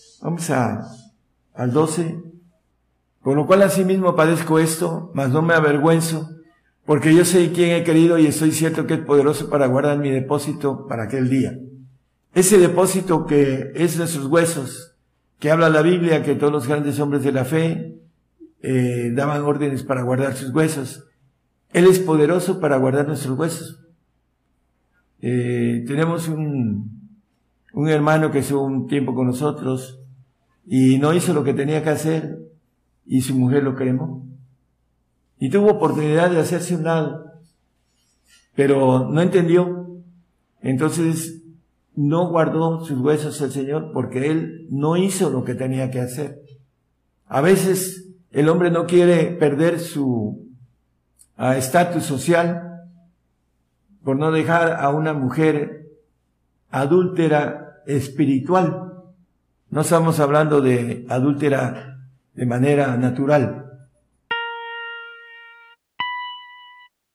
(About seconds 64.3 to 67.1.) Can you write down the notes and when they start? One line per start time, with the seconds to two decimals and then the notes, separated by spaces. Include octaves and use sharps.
64.31 A#4
66.00 B5